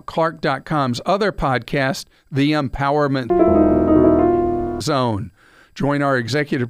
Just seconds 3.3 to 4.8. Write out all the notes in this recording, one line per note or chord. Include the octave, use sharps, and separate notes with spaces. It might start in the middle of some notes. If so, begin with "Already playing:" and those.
Already playing: F#3 F4
E4
E1
D#4
B2
D#4
B2
E4
F4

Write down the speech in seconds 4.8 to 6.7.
Zone. Join our executive